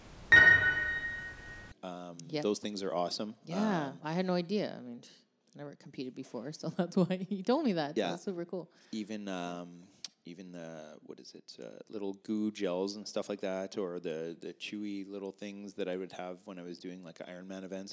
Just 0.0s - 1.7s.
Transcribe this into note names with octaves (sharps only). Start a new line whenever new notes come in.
F#6 A#6